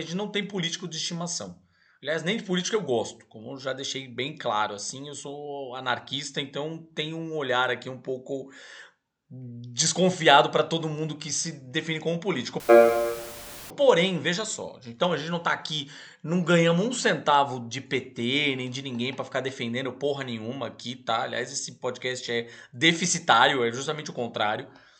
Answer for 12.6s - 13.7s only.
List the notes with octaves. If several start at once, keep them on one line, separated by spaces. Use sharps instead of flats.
A#2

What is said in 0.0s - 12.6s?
A gente não tem político de estimação. Aliás, nem de política eu gosto, como eu já deixei bem claro, assim, eu sou anarquista, então tenho um olhar aqui um pouco desconfiado para todo mundo que se define como político.